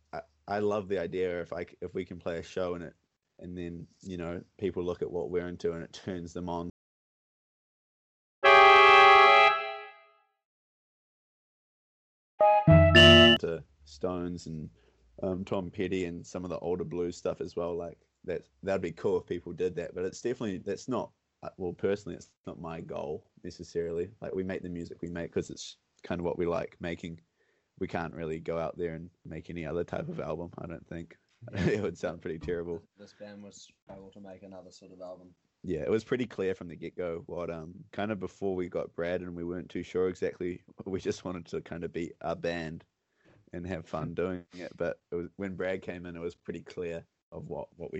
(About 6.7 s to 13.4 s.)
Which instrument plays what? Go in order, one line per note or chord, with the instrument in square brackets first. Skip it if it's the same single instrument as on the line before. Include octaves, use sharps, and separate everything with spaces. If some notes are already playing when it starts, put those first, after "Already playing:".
[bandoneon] G4 C#5 [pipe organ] G#4 E5 G5
[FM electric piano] D#5 [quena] G#5
[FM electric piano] F2 D#3 [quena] E5
[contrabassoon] A#2 [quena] E5 [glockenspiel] A6 F7 F#7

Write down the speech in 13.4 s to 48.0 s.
to Stones and um, Tom Petty and some of the older blues stuff as well. Like that that'd be cool if people did that, but it's definitely that's not uh, well personally it's not my goal necessarily. Like we make the music we make because it's kind of what we like making we can't really go out there and make any other type of album. I don't think it would sound pretty terrible. this band was able to make another sort of album. Yeah, it was pretty clear from the get go what um kind of before we got Brad and we weren't too sure exactly. We just wanted to kind of be a band and have fun doing it. But it was, when Brad came in, it was pretty clear of what what we